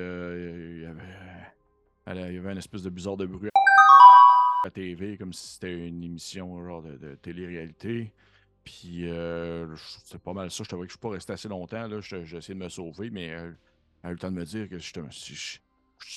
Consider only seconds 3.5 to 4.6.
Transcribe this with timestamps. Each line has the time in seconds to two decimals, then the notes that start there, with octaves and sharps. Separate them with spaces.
3.56 G5
3.67 G6
3.78 D#6
3.89 C#6
4.00 B5